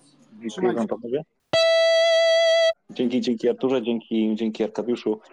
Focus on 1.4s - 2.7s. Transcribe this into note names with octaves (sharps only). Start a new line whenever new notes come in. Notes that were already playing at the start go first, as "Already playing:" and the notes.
E5